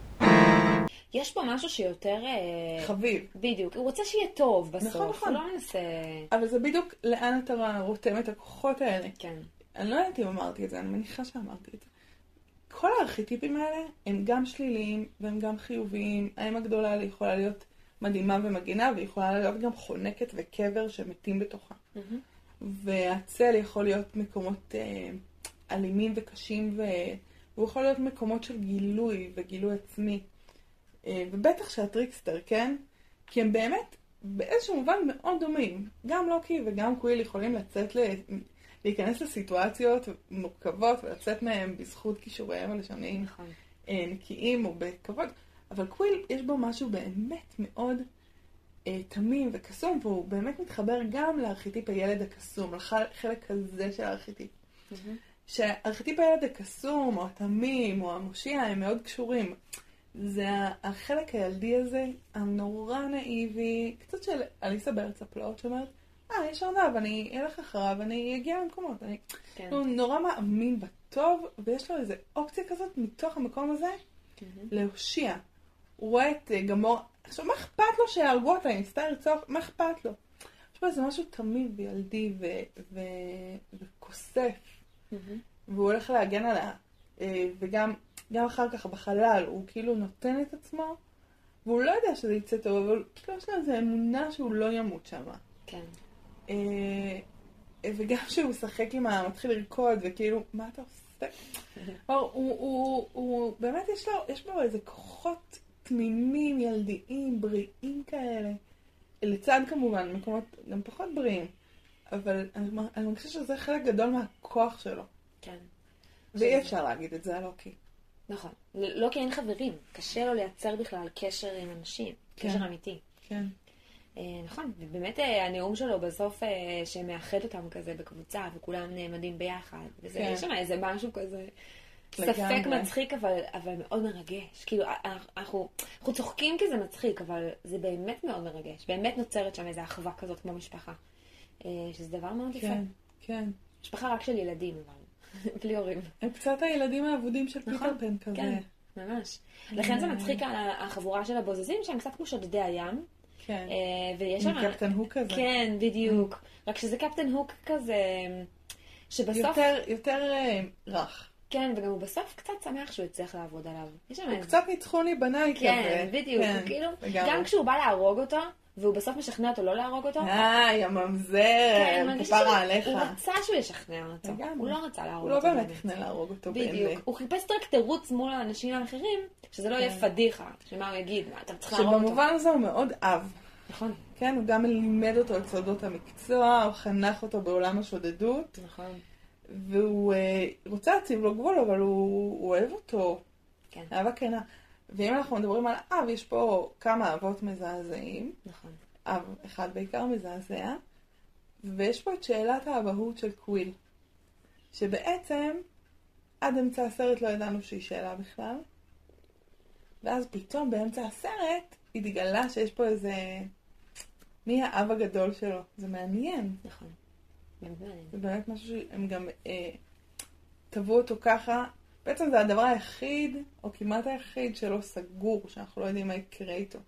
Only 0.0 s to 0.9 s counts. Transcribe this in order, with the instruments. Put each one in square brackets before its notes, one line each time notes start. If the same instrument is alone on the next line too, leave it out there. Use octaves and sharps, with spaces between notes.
[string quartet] D#3 F3 G#3 A3 E4 A#5